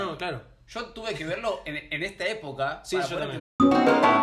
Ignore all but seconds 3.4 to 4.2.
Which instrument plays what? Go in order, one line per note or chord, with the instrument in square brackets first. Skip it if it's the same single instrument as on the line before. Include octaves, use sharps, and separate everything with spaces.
[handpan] B3 C#4 F#4 [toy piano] D#6
[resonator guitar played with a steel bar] C4 F#4 [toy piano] D4 [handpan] D#4
[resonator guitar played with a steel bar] G#3 A#3 F4 [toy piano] B4
[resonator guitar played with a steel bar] A2 B3 E4 [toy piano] C#5 A5 C#6